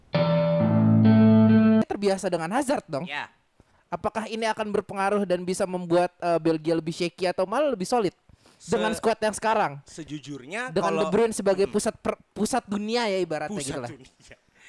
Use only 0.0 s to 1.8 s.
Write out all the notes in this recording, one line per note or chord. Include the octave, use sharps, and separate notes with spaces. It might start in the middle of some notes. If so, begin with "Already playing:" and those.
E3 D5
A2
A3
A3